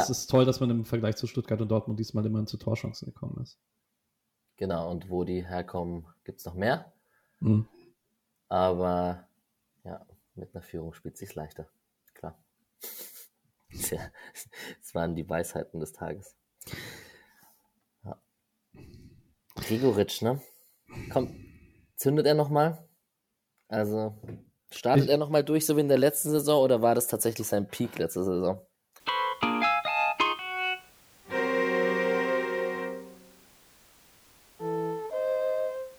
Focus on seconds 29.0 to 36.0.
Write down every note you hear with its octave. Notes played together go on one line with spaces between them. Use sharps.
A4 B4 C5 B5 C#6
A#3 D4 F4 G#4
F5 G#5 E6
D#5 F5 G#5 A5
D#4 F4 G#4 C6 C#6
F#4
F#3 C4 F#4 G4 A#4 C5
E3 A4
C5 D#5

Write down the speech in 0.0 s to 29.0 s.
es ist toll, dass man im Vergleich zu Stuttgart und Dortmund diesmal immer zu Torchancen gekommen ist. Genau, und wo die herkommen, gibt's noch mehr. Mhm. Aber ja, mit einer Führung spielt sich's leichter. Klar. ja, das waren die Weisheiten des Tages. Gregoritsch, ne? Komm, zündet er nochmal? Also, startet ich, er nochmal durch, so wie in der letzten Saison, oder war das tatsächlich sein Peak letzte Saison?